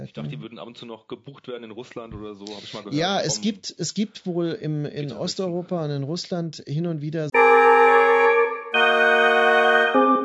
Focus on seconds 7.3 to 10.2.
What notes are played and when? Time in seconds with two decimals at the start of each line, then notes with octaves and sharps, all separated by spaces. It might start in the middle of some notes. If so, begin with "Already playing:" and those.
7.34 C4 G#4 A#4 A5 A#5 D6
7.87 C#5
8.74 A#3 F#4 D#5 F#5 D#6 G6
8.95 F#5
9.94 C4 G#4 D6